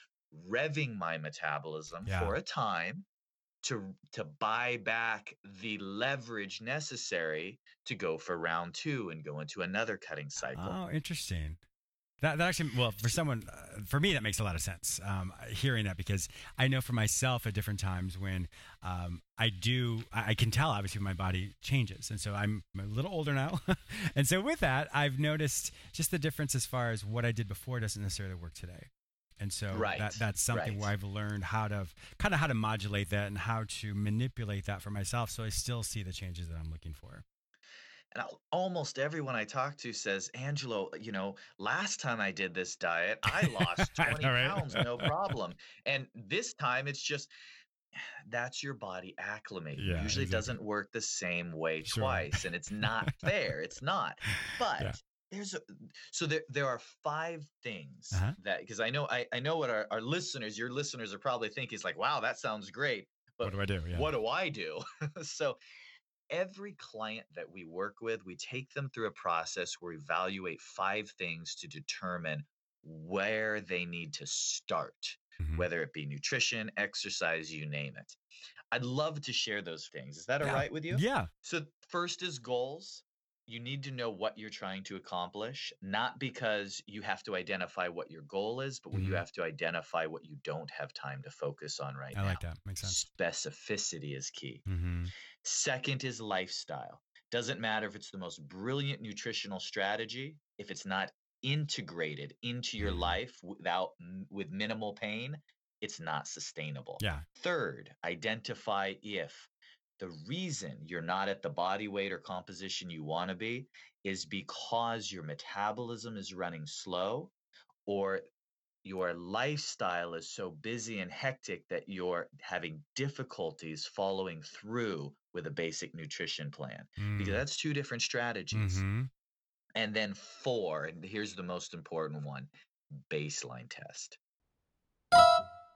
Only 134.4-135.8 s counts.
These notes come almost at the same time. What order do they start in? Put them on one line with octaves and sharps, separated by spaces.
F5 B5 E5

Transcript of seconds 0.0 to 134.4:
revving my metabolism Yeah. for a time to to buy back the leverage necessary to go for round 2 and go into another cutting cycle. Oh, interesting. That, that actually, well, for someone, uh, for me, that makes a lot of sense. Um, hearing that because I know for myself at different times when um, I do, I, I can tell obviously my body changes, and so I'm a little older now, and so with that, I've noticed just the difference as far as what I did before doesn't necessarily work today. And so Right, that that's something right. where I've learned how to kind of how to modulate that and how to manipulate that for myself, so I still see the changes that I'm looking for. And al- almost everyone I talk to says, Angelo, you know, last time I did this diet, I lost 20 right? pounds, no problem. And this time it's just, that's your body acclimating. Yeah, Usually exactly. doesn't work the same way Sure. twice. And it's not fair. It's not. But Yeah. There's a, so there, there are five things Uh-huh. that, because I know, I, I know what our, our listeners, your listeners are probably thinking is like, wow, that sounds great. But what do I do? Yeah. what do I do? so every client that we work with, we take them through a process where we evaluate five things to determine where they need to start, Mhm. whether it be nutrition, exercise, you name it. I'd love to share those things. Is that all Yeah. right with you? Yeah. So, first is goals. You need to know what you're trying to accomplish, not because you have to identify what your goal is, but Mhm. you have to identify what you don't have time to focus on right I now. I like that. Makes sense. Specificity is key. hmm Second is lifestyle. Doesn't matter if it's the most brilliant nutritional strategy, if it's not integrated into your Mhm. life without with minimal pain, it's not sustainable. Yeah. Third, identify if the reason you're not at the body weight or composition you want to be is because your metabolism is running slow or your lifestyle is so busy and hectic that you're having difficulties following through with a basic nutrition plan because that's two different strategies. hmm And then four, and here's the most important one baseline test.